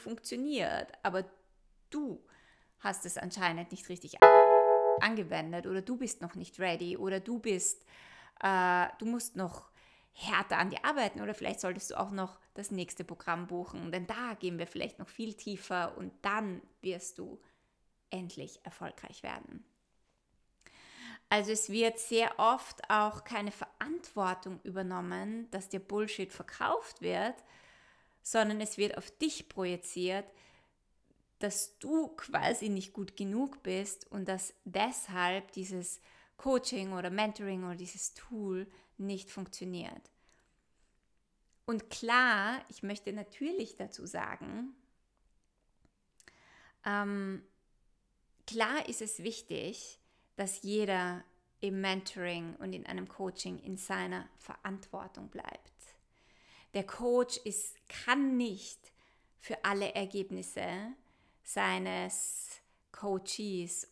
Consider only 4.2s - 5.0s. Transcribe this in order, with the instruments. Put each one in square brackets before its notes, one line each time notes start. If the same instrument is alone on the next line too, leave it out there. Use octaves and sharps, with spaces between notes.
[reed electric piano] G#4 B4 E5 G#5 A5